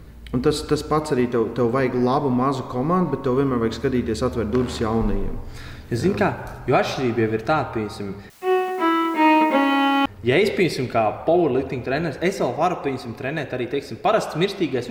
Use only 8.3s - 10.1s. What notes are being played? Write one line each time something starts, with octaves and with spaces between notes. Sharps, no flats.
F#4
E4
D#4
C#4